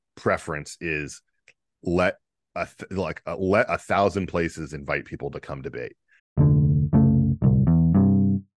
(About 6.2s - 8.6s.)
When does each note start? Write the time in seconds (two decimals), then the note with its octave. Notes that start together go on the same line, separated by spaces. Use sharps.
6.38 F1 D2 D3
6.93 F#1 C2 C#3 A3
7.42 D1 C2
7.67 E2
7.95 G2 C3